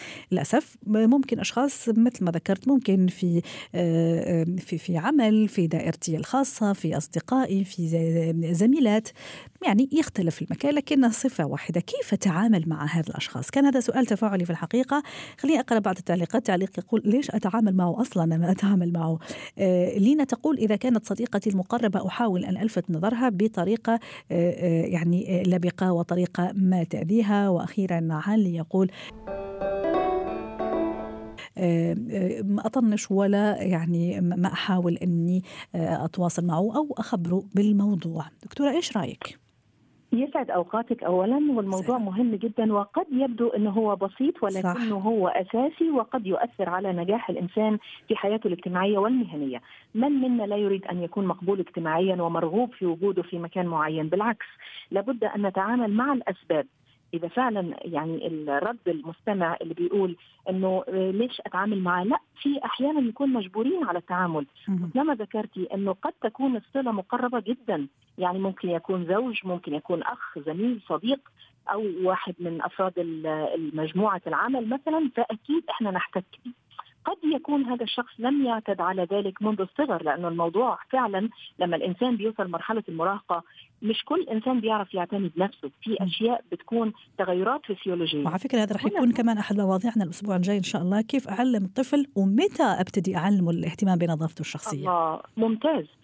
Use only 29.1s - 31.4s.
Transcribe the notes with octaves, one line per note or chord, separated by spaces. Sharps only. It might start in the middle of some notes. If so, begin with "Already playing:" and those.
Already playing: A3
G3
G3
E4
E4 F#4
A3
A3 F#4
E4
A3
E4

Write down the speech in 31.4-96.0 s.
آه, آه، أطنش ولا يعني ما أحاول أني آه، أتواصل معه أو أخبره بالموضوع. دكتورة إيش رأيك؟ يسعد أوقاتك اولا والموضوع سهل. مهم جدا وقد يبدو إنه هو بسيط ولكنه. هو أساسي وقد يؤثر على نجاح الإنسان في حياته الاجتماعية والمهنية، من منا لا يريد أن يكون مقبول اجتماعيا ومرغوب في وجوده في مكان معين، بالعكس لابد أن نتعامل مع الأسباب. إذا فعلا يعني الرد المستمع اللي بيقول إنه ليش أتعامل معه لا في أحيانا نكون مجبورين على التعامل. مثلما ذكرتي إنه قد تكون الصلة مقربة جدا. يعني ممكن يكون زوج ممكن يكون أخ زميل صديق أو واحد من أفراد المجموعة العمل مثلا فأكيد إحنا نحتك به قد يكون هذا الشخص لم يعتد على ذلك منذ الصغر لأنه الموضوع فعلا لما الإنسان بيوصل مرحلة المراهقة مش كل إنسان بيعرف يعتني بنفسه. في أشياء بتكون تغيرات فسيولوجية. وعلى فكرة هذا رح يكون كمان أحد مواضيعنا الأسبوع الجاي إن شاء الله. كيف أعلم الطفل ومتى أبتدي اعلمه الاهتمام بنظافته الشخصية؟ الله ممتاز.